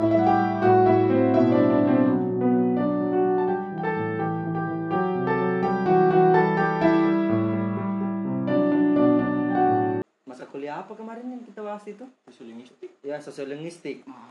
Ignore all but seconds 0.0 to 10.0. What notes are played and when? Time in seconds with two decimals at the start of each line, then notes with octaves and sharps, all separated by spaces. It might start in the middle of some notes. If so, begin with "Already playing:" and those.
Already playing: A2 E4 E5
0.11 E5
0.15 G3 F#5
0.27 G4 G5
0.39 G3
0.62 A2 F#4 F#5
0.86 A2 E4 E5
1.10 A2 C4 C5
1.34 B2 E4 E5
1.47 C5
1.52 D4 D5
1.57 G3
1.70 D4 D5
1.82 B2
1.87 C4 C5
2.05 F#3
2.29 B2
2.41 B3 B4
2.53 F#3
2.77 F#3 D4 D5
3.00 F#3
3.12 F#4 F#5
3.25 F#3
3.38 A5
3.48 G3 G4 G5
3.72 E3
3.78 G5
3.83 A4 A5
3.96 A2
4.19 E3 G4 G5
4.44 E3
4.55 G4 G5
4.68 E3
4.91 F#3 G4 G5
5.15 C3
5.27 A4 A5
5.39 F#3
5.63 G3 G4 G5
5.86 E3 F#4 F#5
6.10 E3 F#4 F#5
6.34 G3 A4 A5
6.57 G3 G4 G5
6.81 G3 E4 E5
7.05 G3
7.29 A2
7.53 G3
7.77 G3
8.01 G3
8.25 C3
8.47 F#3 D4 D5
8.72 F#3 D4 D5
8.96 B2 D4 D5
9.19 F#3 D4 D5
9.43 F#3
9.50 G5
9.55 F#4 F#5
9.67 A2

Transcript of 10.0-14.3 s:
masa kuliah apa kemarin yang kita bahas itu? Sosiolinguistik. ya sosiolinguistik